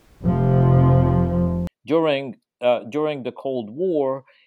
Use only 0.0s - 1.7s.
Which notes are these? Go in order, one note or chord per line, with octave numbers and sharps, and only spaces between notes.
F1 C3 F3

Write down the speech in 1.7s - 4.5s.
during uh, during the Cold War?